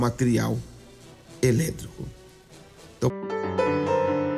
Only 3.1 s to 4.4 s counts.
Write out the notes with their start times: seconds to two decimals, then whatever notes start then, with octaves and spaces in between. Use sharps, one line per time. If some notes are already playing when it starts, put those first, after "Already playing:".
Already playing: G3
3.23 G3
3.30 A4
3.43 F#2
3.58 A4 B4
3.66 D3
3.86 D3 A#4 C5
4.08 D3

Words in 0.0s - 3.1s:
material elétrico. Então,